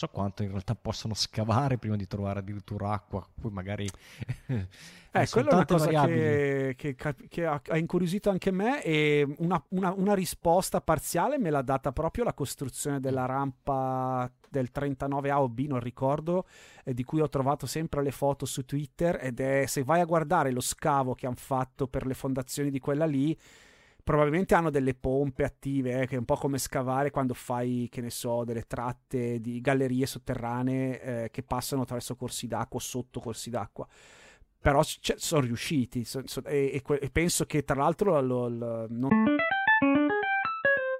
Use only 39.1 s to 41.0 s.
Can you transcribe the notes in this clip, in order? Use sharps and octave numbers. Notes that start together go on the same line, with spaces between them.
A3
D4
E5
G5
A5
C#4
D4
G#4
G5
E6
C#5
C5